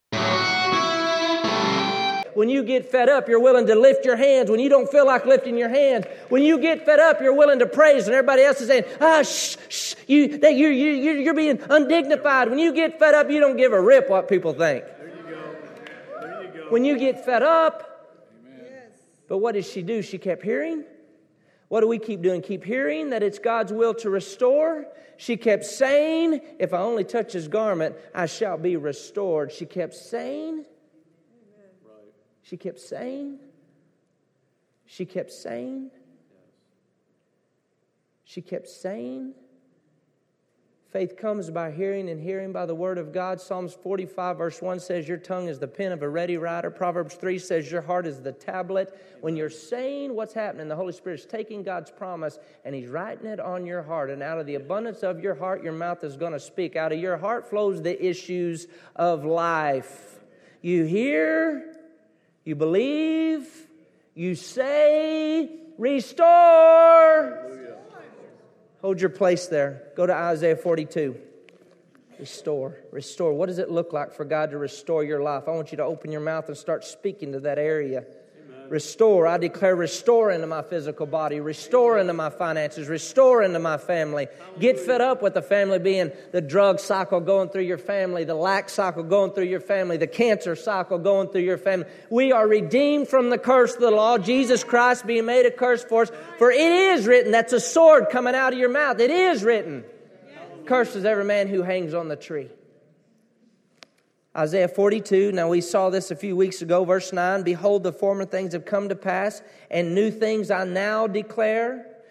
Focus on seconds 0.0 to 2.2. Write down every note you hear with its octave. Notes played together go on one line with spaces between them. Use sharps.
A2 F#3
F#4
E4
G3 A3
G5